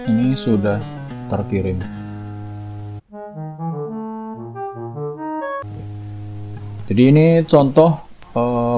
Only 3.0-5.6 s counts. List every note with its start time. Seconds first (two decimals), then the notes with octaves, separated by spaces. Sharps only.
3.11 G#3
3.33 D#3
3.58 E3
3.71 D3
3.88 A3
4.35 A#2
4.54 G4
4.74 A#2
4.92 D3
5.14 D#4
5.41 C#5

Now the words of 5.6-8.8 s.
jadi ini contoh uh,